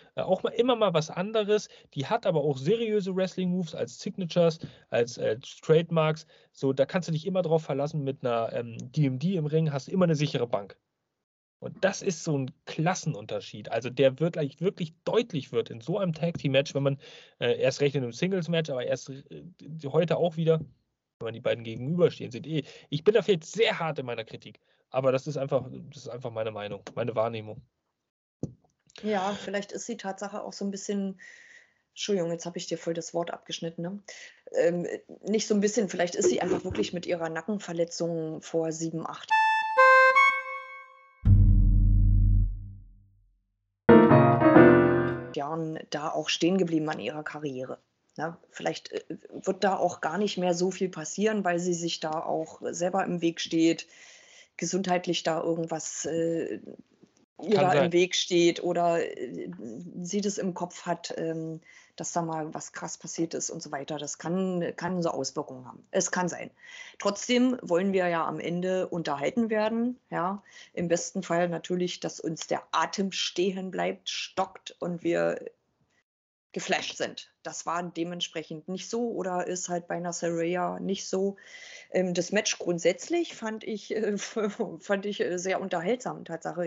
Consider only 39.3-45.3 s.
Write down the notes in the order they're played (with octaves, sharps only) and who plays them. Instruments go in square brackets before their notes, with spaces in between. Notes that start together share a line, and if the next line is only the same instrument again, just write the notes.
[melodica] A5
C5
C#6
[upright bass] F1 G2
[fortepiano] F3 A3 A#3 D#4 A#4
A#2 C#3 D#5
D#4 E4 C#5 D#5
F2 C3 F3 B3 D4